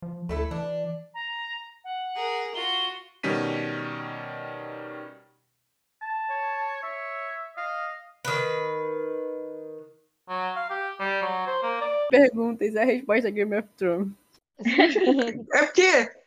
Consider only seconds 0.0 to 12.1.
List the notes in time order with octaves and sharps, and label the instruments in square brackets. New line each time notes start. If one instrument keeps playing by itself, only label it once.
[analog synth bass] F3
[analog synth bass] D2 [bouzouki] A3 E4 A4
[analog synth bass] E3 [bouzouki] D4
[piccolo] A#5
F#5
[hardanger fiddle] G#4 A#4
[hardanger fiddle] F4 F#4 [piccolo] G7
[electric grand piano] B2 D#3 G3 C#4 B6 D#7
[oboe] A5
[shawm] C#5
[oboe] C#5 [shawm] E5
[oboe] D#5 [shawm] F5
[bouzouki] D#3 B4
[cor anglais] F#3
F5
G4
G3
F#3
C5
A#3
D5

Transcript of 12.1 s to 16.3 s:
perguntas, a resposta é Game of Thrones. É porque